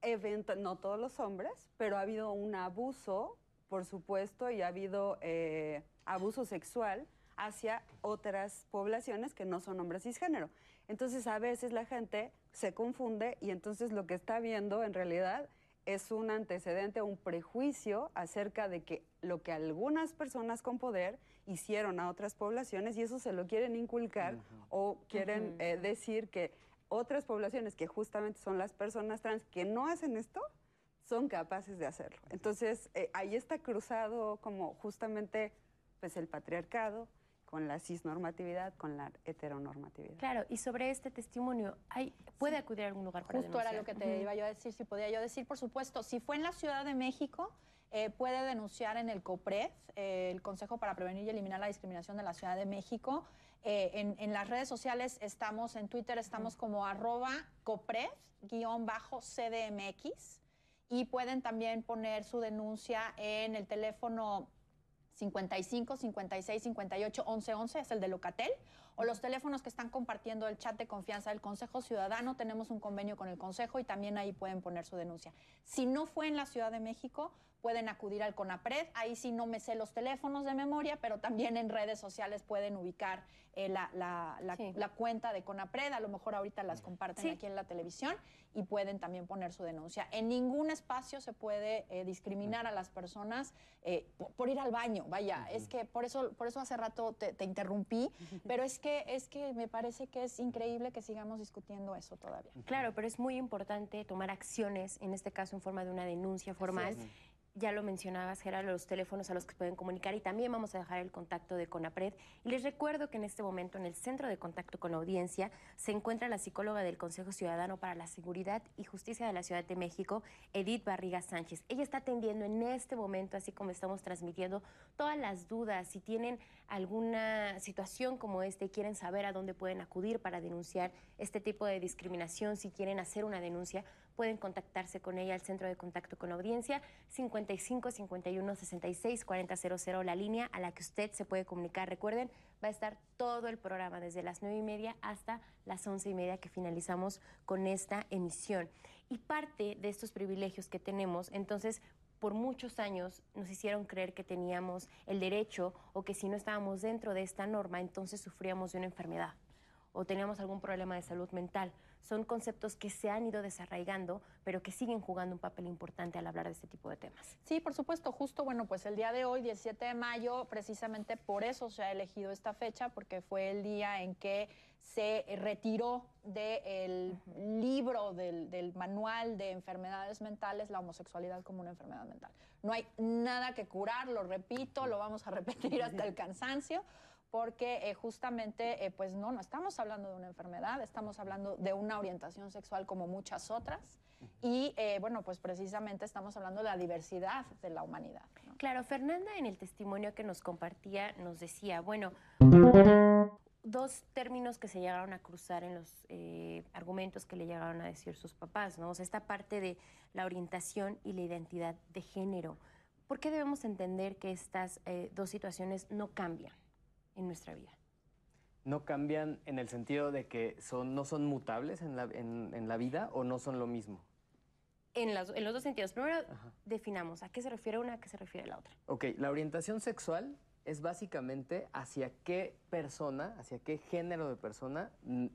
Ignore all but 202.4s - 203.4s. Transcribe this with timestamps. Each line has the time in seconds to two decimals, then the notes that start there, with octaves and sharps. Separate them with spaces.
202.41 C3
202.52 F3
202.63 B3
202.74 G3
202.85 G#3